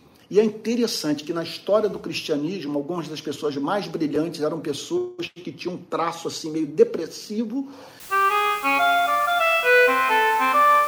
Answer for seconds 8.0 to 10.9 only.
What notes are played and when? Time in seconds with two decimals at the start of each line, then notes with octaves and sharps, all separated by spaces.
8.11 G4
8.30 G#4
8.64 C#4
8.79 F5
9.07 D5
9.27 F5
9.40 E5
9.64 B4
9.88 C4
10.10 A4
10.40 C4
10.54 D5